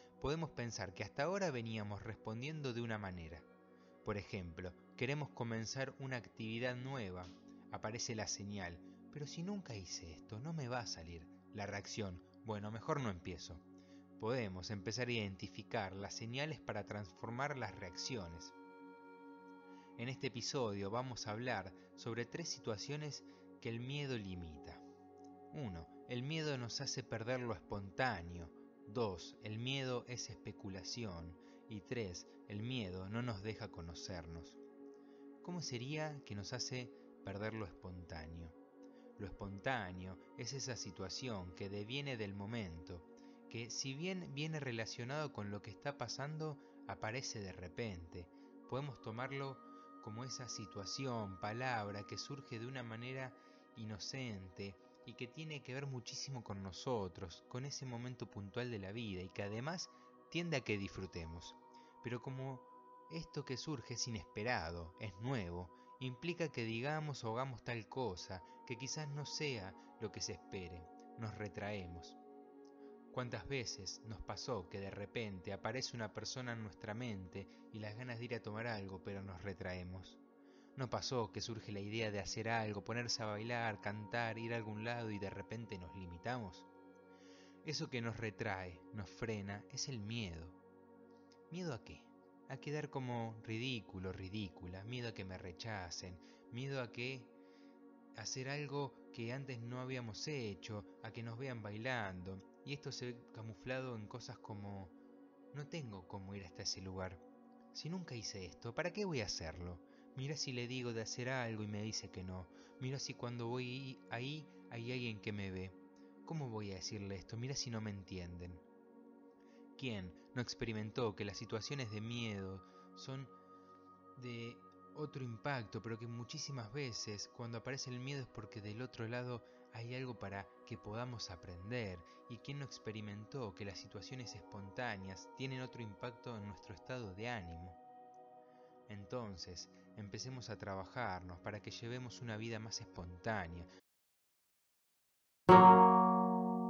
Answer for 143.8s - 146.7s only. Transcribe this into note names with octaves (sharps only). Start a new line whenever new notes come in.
F#3 A#3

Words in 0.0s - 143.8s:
podemos pensar que hasta ahora veníamos respondiendo de una manera. Por ejemplo, queremos comenzar una actividad nueva, aparece la señal, pero si nunca hice esto, no me va a salir. La reacción, bueno, mejor no empiezo. Podemos empezar a identificar las señales para transformar las reacciones. En este episodio vamos a hablar sobre tres situaciones que el miedo limita. 1. El miedo nos hace perder lo espontáneo, 2. El miedo es especulación. Y 3. El miedo no nos deja conocernos. ¿Cómo sería que nos hace perder lo espontáneo? Lo espontáneo es esa situación que deviene del momento, que si bien viene relacionado con lo que está pasando, aparece de repente. Podemos tomarlo como esa situación, palabra que surge de una manera inocente, y que tiene que ver muchísimo con nosotros, con ese momento puntual de la vida y que además tiende a que disfrutemos. Pero como esto que surge es inesperado, es nuevo, implica que digamos o hagamos tal cosa que quizás no sea lo que se espere, nos retraemos. ¿Cuántas veces nos pasó que de repente aparece una persona en nuestra mente y las ganas de ir a tomar algo, pero nos retraemos? No pasó que surge la idea de hacer algo, ponerse a bailar, cantar, ir a algún lado y de repente nos limitamos. Eso que nos retrae, nos frena, es el miedo. ¿Miedo a qué? A quedar como ridículo, ridícula, miedo a que me rechacen, miedo a que hacer algo que antes no habíamos hecho, a que nos vean bailando. Y esto se ve camuflado en cosas como no tengo cómo ir hasta ese lugar. Si nunca hice esto, ¿para qué voy a hacerlo? Mira si le digo de hacer algo y me dice que no. Mira si cuando voy ahí hay alguien que me ve. ¿Cómo voy a decirle esto? Mira si no me entienden. ¿Quién no experimentó que las situaciones de miedo son de otro impacto, pero que muchísimas veces cuando aparece el miedo es porque del otro lado hay algo para que podamos aprender y quién no experimentó que las situaciones espontáneas tienen otro impacto en nuestro estado de ánimo. Entonces, empecemos a trabajarnos para que llevemos una vida más espontánea,